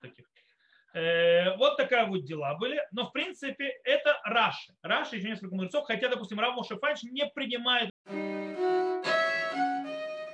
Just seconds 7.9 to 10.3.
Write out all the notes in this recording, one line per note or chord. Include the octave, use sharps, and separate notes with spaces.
G3 D#4
E4 F#4
C#5 E5
C#4 F#5
D#5